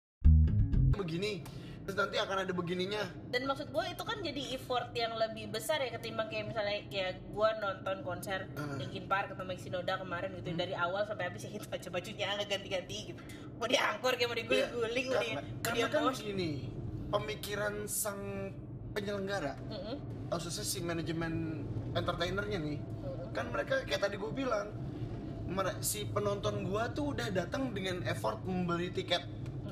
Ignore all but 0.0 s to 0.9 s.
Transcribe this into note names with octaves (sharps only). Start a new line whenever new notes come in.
D#2
G#2
C#3
F#1 C2